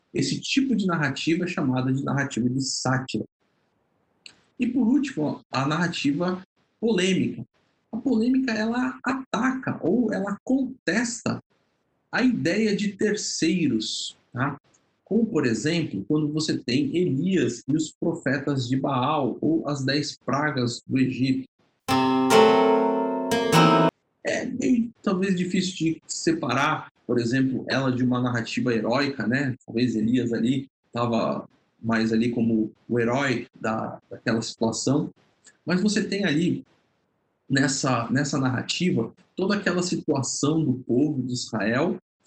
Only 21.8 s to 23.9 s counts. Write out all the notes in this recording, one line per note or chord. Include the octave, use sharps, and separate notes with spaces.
C3 C4
F#3 A3 C4 A#4
A#3
E3 F#3 B3 C4 D#4 E4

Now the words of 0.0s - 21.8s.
Esse tipo de narrativa é chamada de narrativa de sátira. E por último, a narrativa polêmica. A polêmica ela ataca ou ela contesta a ideia de terceiros, tá? Como, por exemplo, quando você tem Elias e os profetas de Baal ou as dez pragas do Egito.